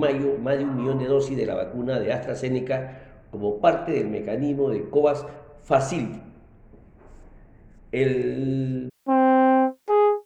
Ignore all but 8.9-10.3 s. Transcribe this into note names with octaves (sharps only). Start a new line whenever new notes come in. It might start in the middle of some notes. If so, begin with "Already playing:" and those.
C4
G#4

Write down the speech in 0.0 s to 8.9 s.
mayo más de un millón de dosis de la vacuna de AstraZeneca como parte del mecanismo de COVAX Facility. El